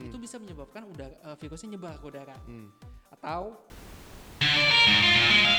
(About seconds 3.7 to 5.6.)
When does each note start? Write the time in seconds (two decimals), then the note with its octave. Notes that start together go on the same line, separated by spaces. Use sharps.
4.41 D3
4.57 D5
4.71 A#4
4.87 G#2
5.03 F4
5.15 A#2
5.30 G#3
5.45 F5